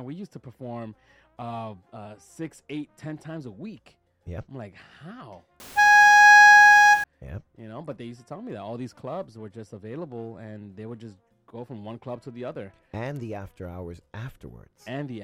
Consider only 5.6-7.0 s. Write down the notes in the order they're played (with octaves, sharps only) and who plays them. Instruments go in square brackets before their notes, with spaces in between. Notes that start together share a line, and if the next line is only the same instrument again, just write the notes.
[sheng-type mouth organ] G#5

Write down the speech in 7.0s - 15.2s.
Yeah. You know, but they used to tell me that all these clubs were just available, and they would just go from one club to the other, And the after hours afterwards. and the